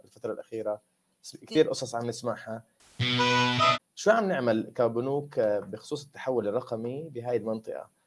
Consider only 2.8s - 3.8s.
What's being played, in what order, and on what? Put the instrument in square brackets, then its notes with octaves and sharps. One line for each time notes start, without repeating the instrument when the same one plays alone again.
[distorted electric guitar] B2
[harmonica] B4
[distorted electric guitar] D4 D#5 [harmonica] E5 D#6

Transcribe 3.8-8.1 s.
شو عم نعمل كبنوك آه، بخصوص التحول الرقمي بهاي المنطقة؟